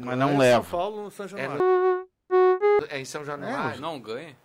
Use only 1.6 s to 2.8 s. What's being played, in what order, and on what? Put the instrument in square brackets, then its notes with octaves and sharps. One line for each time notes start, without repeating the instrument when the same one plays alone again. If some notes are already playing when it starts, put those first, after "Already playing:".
Already playing: [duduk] F#4
F#4
G#4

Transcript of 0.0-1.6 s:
Mas não São leva. Paulo no São É, Januário.